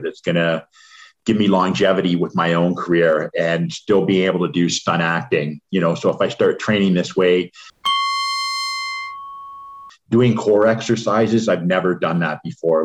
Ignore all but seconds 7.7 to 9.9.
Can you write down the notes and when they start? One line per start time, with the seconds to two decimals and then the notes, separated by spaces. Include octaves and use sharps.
7.85 C6 C#6 G7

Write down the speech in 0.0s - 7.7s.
it's going to give me longevity with my own career and still being able to do stunt acting, you know. So if I start training this way,